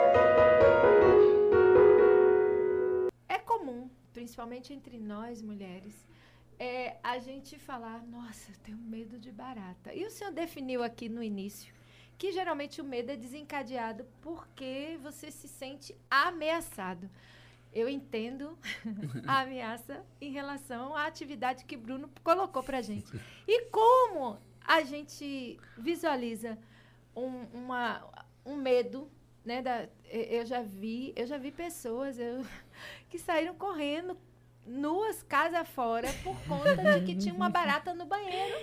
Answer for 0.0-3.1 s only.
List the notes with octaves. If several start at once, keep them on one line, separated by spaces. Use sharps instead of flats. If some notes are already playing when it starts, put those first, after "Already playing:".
Already playing: B4 C#5 D#5 F5
B4 D#5
B4 D#5
A#4 C#5
G#4 B4
F#4
G#4
F#4 A#4
G#4 B4
F#4 A#4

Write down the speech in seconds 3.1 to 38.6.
é comum, principalmente entre nós mulheres, é, a gente falar, nossa, eu tenho medo de barata. E o senhor definiu aqui no início que geralmente o medo é desencadeado porque você se sente ameaçado. Eu entendo a ameaça em relação à atividade que Bruno colocou para gente. E como a gente visualiza um, uma, um medo, né? Da, eu já vi, eu já vi pessoas eu, que saíram correndo nuas casa fora por conta de que tinha uma barata no banheiro,